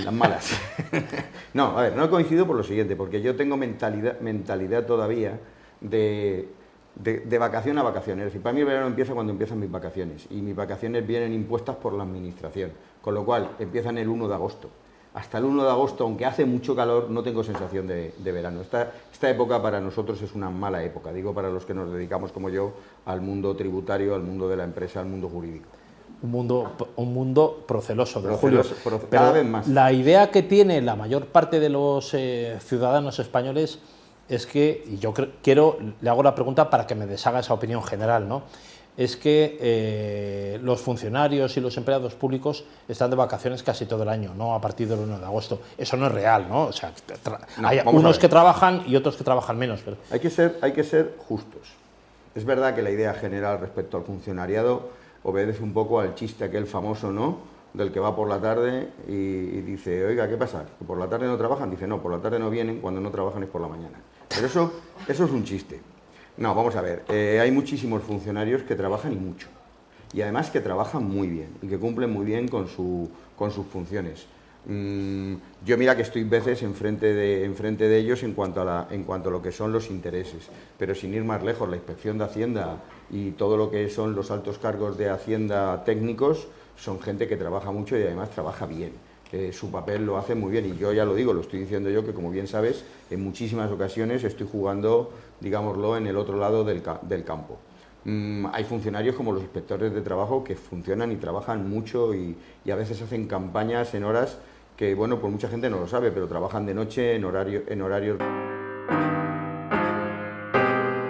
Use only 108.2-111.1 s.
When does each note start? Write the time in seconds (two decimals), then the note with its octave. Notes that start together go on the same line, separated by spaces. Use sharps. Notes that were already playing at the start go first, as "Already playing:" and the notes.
Already playing: G#2 G3 C4
108.88 G2 D#3 B3
109.71 G#2 F3 G#3
110.54 B2 G#3 C4 G4